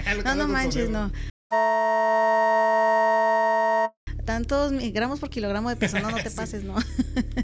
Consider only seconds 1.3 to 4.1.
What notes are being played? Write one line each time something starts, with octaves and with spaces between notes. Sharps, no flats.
A3 A#5